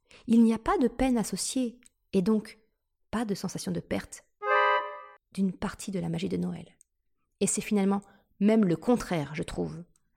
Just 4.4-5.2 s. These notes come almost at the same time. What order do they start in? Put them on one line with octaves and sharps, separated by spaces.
G#4 C5 D5 B5